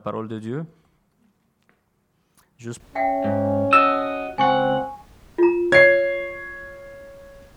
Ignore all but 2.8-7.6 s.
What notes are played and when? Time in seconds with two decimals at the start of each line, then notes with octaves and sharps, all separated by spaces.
2.95 C#4 E5 F#5 G5
3.24 G#2
3.73 F#4 D#5 E6
4.38 C#2 C4 F#5 G#5 C#6
5.38 F4 A#5
5.72 C#5 G#6 C7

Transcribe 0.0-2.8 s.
parole de Dieu, juste